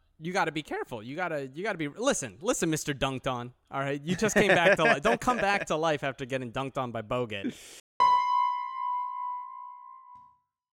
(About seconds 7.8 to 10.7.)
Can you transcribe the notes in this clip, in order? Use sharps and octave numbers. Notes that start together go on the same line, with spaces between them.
B5 C6